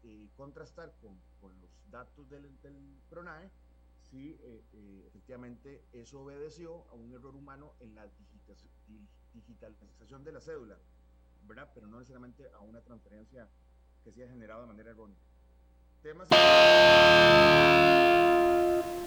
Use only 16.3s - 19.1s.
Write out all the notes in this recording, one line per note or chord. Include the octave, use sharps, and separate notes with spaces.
F4 D#5